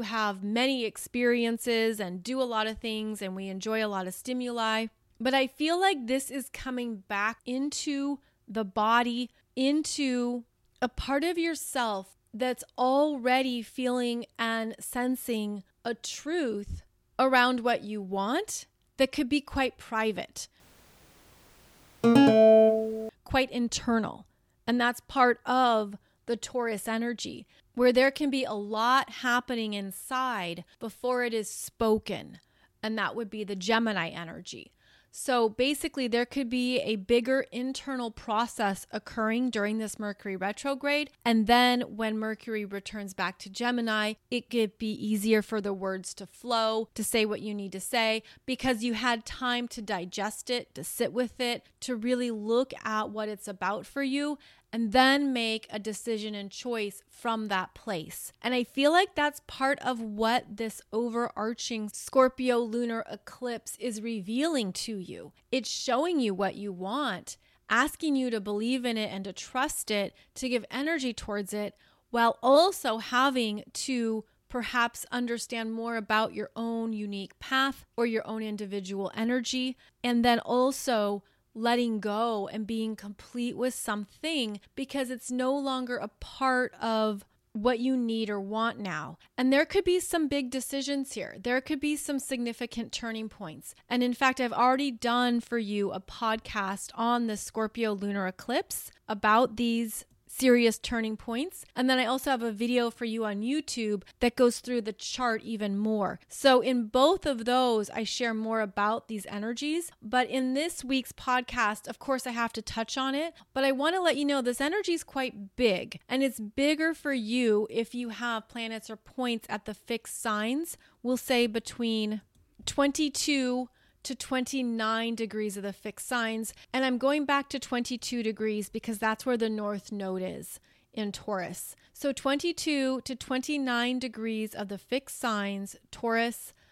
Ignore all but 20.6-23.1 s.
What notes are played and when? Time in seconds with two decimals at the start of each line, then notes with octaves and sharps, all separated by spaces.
22.04 A#3
22.15 C#4
22.27 A3